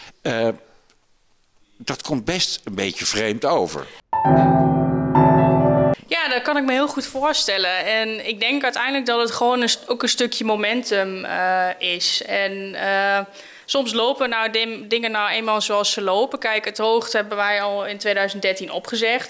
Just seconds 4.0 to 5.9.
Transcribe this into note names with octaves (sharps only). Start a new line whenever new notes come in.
A5
E1 D2 C3 E3 G5
E1 D2 C3 E3 A5
E5
D5
D5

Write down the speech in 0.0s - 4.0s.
Uh, dat komt best een beetje vreemd over.